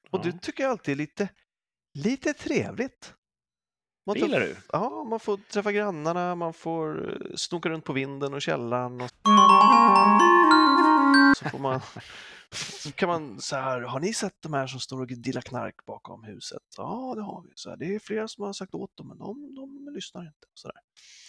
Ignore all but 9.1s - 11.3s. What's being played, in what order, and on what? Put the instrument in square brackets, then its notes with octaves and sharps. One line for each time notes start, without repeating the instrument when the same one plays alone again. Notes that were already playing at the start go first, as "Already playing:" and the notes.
[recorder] G#3 [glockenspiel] C#6
[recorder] G3 [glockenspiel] C6
[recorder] G3 [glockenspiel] A#5
[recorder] G#3 [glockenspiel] G#5
[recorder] C4
[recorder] A#3 [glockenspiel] G#5
[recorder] G3
[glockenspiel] A#5
[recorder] G#3
[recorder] F4 [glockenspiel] C6
[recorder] D#4
[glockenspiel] F6
[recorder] C#4
F4
D#4
C#4
[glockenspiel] G6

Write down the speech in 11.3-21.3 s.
så får man så kan man så här, har ni sett de här som står och dealar knark bakom huset? Ja, det har vi. Så här, det är flera som har sagt åt dem, men de, de lyssnar inte. Så där.